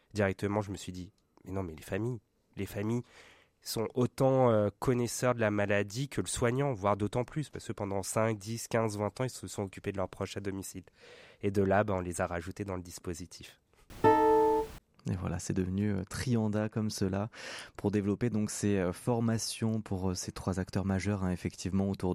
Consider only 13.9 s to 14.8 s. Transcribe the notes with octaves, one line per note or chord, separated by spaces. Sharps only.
D#4 A4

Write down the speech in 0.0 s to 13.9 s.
directement je me suis dit, mais non, mais les familles, les familles, sont autant euh, connaisseurs de la maladie que le soignant, voire d'autant plus, parce que pendant 5, 10, 15, 20 ans, ils se sont occupés de leurs proches à domicile. Et de là, ben, on les a rajoutés dans le dispositif.